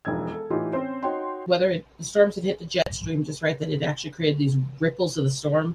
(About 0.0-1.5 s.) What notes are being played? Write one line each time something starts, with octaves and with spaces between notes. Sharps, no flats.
E1 B1 F2 E6 G#6
A4
A2 E3 D#4 F4 G4
C4 C#4 C5
D#4 F#4 C#5 G5 C6